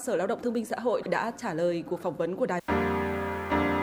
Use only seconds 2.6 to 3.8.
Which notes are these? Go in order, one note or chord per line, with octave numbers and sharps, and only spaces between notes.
F2 D3 G3 A#3 D4
F2 D3 G3 A#3 D4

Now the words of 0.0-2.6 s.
Sở Lao động Thương binh Xã hội đã trả lời cuộc phỏng vấn của Đài